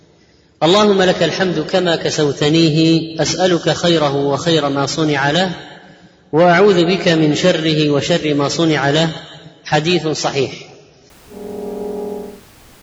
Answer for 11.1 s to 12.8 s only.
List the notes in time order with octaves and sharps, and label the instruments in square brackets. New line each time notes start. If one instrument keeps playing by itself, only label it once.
[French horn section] F#2 G3 A#3 G#4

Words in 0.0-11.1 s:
اللهم لك الحمد كما كسوتنيه أسألك خيره وخير ما صنع له وأعوذ بك من شره وشر ما صنع له حديث صحيح.